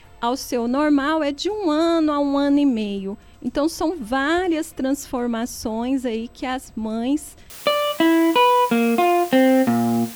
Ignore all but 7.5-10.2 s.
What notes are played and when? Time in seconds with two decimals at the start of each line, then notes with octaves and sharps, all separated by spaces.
7.67 D5
8.00 E4
8.36 B4
8.71 A#3
8.98 F4
9.33 C4
9.67 A#2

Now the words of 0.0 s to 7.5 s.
ao seu normal é de um ano a um ano e meio. Então são várias transformações aí que as mães